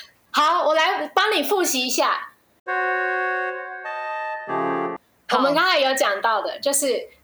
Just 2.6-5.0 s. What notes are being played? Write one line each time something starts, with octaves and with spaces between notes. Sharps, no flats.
F#4 C5 C#5
D#5 A5
C#3 F3 A3 G4 G#4